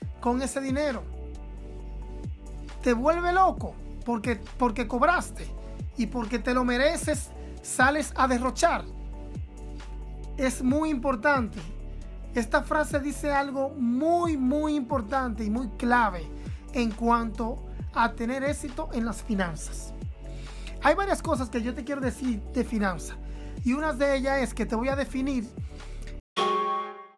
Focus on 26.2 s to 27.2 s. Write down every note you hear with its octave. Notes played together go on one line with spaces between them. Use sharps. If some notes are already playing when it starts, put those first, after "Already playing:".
F#3 G#3 G4 C#6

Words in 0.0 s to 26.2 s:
con ese dinero? Te vuelve loco porque, porque cobraste y porque te lo mereces, sales a derrochar. Es muy importante. Esta frase dice algo muy, muy importante y muy clave en cuanto a tener éxito en las finanzas. Hay varias cosas que yo te quiero decir de finanzas. Y una de ellas es que te voy a definir